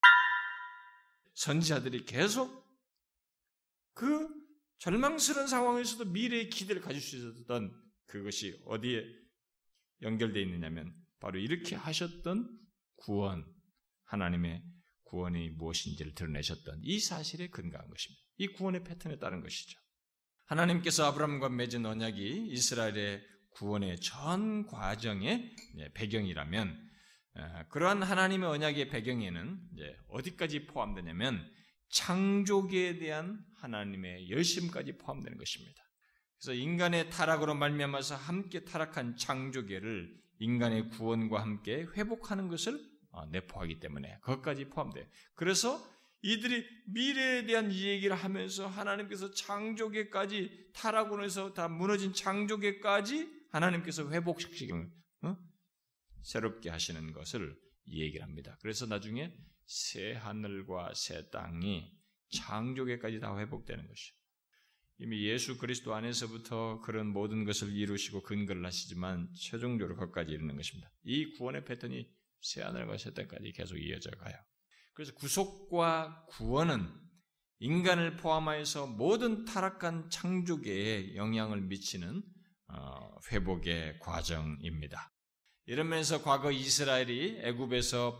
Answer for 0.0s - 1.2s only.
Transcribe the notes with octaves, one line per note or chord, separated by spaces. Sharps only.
B5 F6 G6 A6 A#6